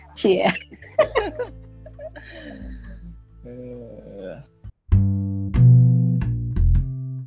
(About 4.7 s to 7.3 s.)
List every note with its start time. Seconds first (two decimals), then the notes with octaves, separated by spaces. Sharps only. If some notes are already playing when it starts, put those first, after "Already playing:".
4.92 G2
5.54 B2 F3
6.21 A#1
6.56 E1
6.75 C3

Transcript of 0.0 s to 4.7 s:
Cie. uh.